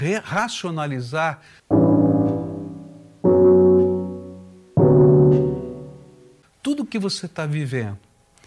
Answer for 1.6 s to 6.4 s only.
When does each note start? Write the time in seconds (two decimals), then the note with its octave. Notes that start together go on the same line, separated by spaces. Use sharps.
1.71 A1 G2 E3
3.24 F#2 F#3 B3
4.77 D2 C3 F#3 B3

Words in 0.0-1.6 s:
racionalizar